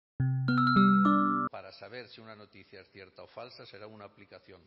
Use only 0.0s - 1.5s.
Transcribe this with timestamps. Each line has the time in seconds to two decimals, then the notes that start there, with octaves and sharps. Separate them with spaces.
0.20 C3
0.48 B3 F6
0.58 E6
0.67 F6
0.76 G3 E6
1.05 D4 D6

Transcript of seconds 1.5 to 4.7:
para saber si una noticia es cierta o falsa será una aplicación